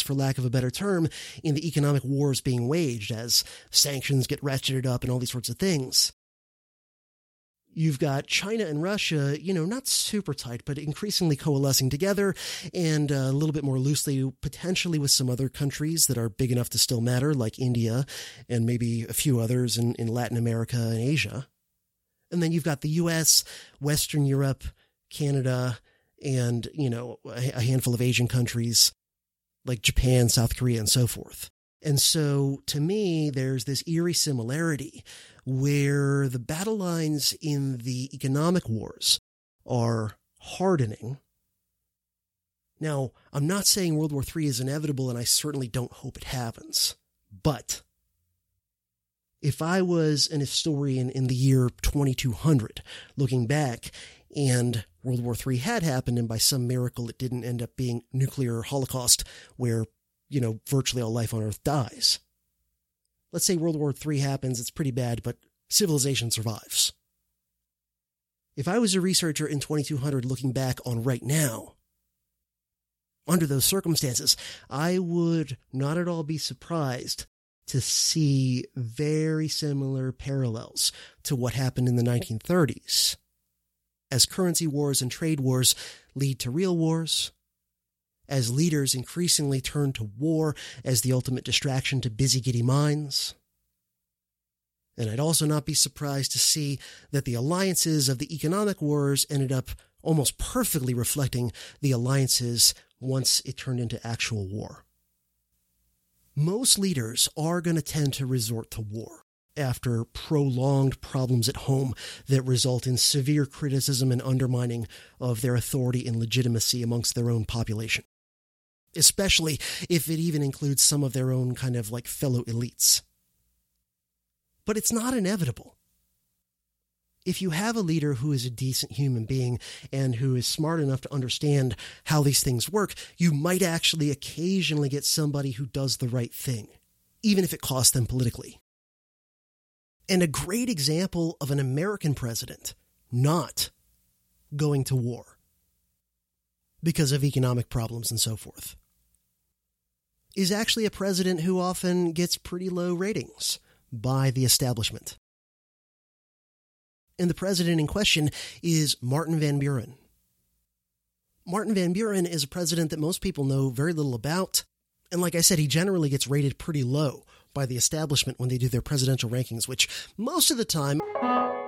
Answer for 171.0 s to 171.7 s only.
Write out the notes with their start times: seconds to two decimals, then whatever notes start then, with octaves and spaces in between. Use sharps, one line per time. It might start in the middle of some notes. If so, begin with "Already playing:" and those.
Already playing: G#4
171.15 C#5
171.22 B3
171.37 C#5